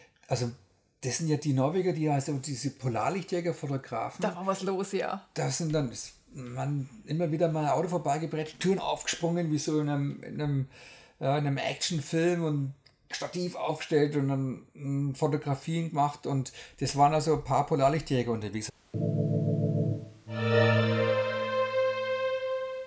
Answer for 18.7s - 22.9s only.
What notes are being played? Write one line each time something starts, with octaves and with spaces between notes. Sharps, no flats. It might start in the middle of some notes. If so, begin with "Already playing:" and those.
A2 D3 E3
A2 A#4 D5 D#5 E6 A6
C5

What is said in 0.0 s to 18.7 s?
also das sind ja die Norweger, die also diese Polarlichtjäger fotografen. Da war was los, ja. Da sind dann ist man immer wieder mal ein Auto vorbeigebrettert, Türen aufgesprungen, wie so in einem, in einem, ja, in einem Actionfilm und Stativ aufgestellt und dann mm, Fotografien gemacht und das waren also ein paar Polarlichtjäger unterwegs.